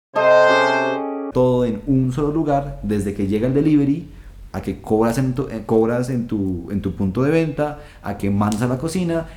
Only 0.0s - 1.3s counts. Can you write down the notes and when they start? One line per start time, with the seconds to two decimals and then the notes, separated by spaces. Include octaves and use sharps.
0.16 C3 A4 C5 D#5
0.48 C#4 G4 G#4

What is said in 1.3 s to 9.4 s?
todo en un solo lugar, desde que llega el delivery, a que cobras en tu, eh, cobras en tu, en tu punto de venta, a que mandas a la cocina